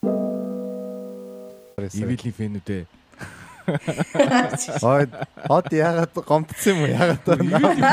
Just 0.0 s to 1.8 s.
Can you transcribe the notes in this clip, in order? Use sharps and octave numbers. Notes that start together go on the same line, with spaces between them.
G3 A3 B3 D#5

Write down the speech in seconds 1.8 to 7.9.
Ивилийн фэнүүдээ. Ой, од ягаад гомдсон юм уу? Ягаад